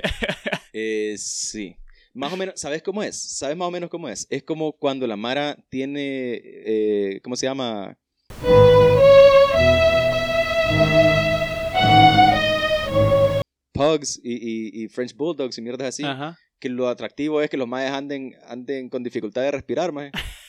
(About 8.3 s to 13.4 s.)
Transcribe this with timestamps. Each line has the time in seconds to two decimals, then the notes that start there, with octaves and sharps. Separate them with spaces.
8.45 A1 G#2 D#3 B4
9.00 C#5
9.56 E2 B2 E5
10.11 E5
10.66 A1 G#2 D#3
11.78 A1 G#2 D#3 F#5
12.33 D#5
12.89 A1 G#2 D#3 C#5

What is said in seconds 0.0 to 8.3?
Eh, sí. Más o menos, ¿sabes cómo es? ¿Sabes más o menos cómo es? Es como cuando la Mara tiene, eh, ¿cómo se llama?